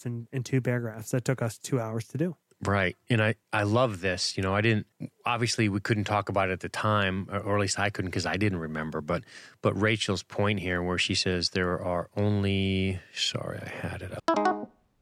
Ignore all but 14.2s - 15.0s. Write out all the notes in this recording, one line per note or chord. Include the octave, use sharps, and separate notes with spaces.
E4
G#3 D#4
F#4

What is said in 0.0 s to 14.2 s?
in, in two paragraphs that took us two hours to do. Right. And I, I love this. You know, I didn't, obviously, we couldn't talk about it at the time, or, or at least I couldn't because I didn't remember. But, but Rachel's point here, where she says there are only, sorry, I had it, I